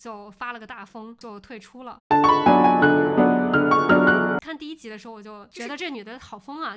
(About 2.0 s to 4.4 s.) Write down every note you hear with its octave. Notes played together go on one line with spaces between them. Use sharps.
D3 A5
C#6
B5
F#3 B3 D4 G#5
G#5
D3 F#6
F#3 B3 D4
D3 F6
C#6
F#3 B3 D4 F6
F#6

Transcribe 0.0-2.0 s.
就发了个大疯，就退出了。